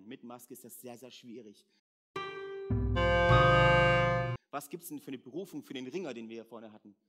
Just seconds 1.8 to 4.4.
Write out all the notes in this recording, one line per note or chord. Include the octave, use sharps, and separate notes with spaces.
G4
B1 G#2 B3
F3
A#1 B2 D3 C#6 D#6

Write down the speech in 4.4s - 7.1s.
Was gibt es denn für eine Berufung für den Ringer, den wir hier vorne hatten?